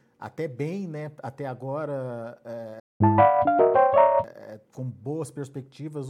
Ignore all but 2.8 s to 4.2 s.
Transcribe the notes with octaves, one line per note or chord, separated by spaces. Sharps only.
G#2 G#3 E4 A5
D5 F5 F#5 B5
D4 F5
F#4 A#4 D#5 E5
C5 C#5 G5 C6
C#5 D5 E5 A#5